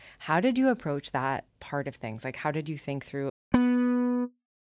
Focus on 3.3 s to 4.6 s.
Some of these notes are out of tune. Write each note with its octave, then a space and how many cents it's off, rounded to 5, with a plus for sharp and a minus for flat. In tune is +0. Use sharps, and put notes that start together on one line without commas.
B3 -5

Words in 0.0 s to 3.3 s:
How did you approach that part of things? Like, how did you think through?